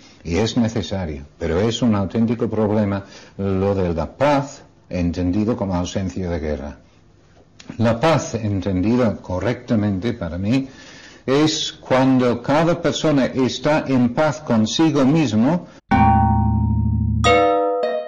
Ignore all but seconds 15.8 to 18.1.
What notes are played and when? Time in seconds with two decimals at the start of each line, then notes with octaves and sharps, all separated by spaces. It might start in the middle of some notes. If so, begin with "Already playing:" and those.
15.91 D#2 A2 G#3 C4 F4 G5 A#5
17.24 D#4 B4 D5 F5 D#6
17.83 D#5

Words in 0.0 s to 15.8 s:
y es necesario. Pero es un auténtico problema lo de la paz entendido como ausencia de guerra. La paz, entendida correctamente para mí, es cuando cada persona está en paz consigo mismo